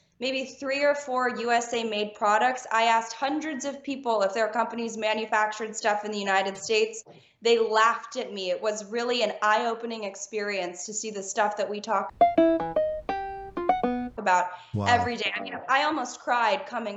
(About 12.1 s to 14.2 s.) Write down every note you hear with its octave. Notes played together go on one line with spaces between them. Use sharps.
F5
E4
E3
D#5
G4
F4
F#5
B3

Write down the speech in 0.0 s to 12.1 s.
maybe three or four USA made products. I asked hundreds of people if their companies manufactured stuff in the United States. They laughed at me. It was really an eye opening experience to see the stuff that we talk